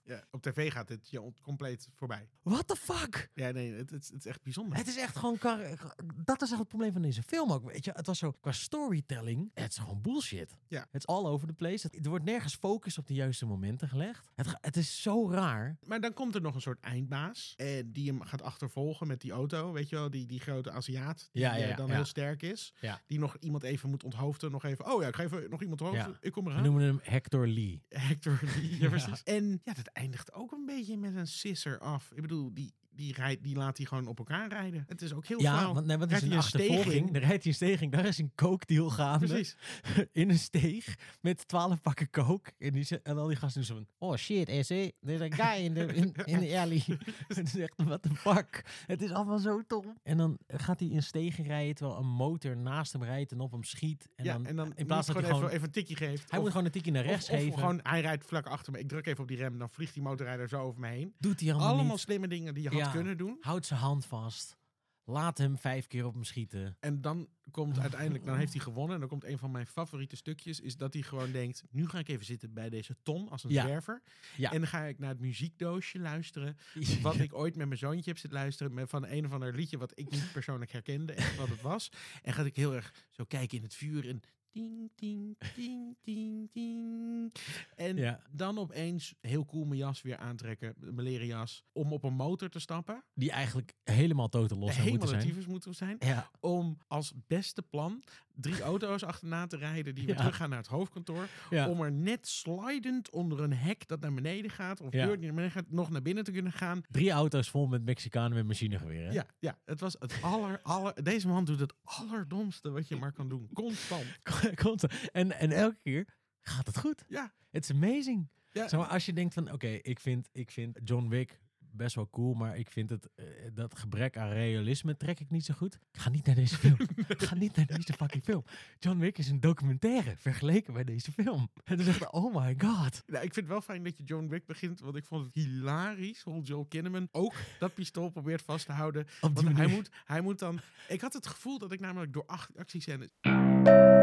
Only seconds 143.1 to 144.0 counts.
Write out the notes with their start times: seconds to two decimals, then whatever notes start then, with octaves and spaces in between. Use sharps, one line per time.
143.26 C2
143.66 C#5 E5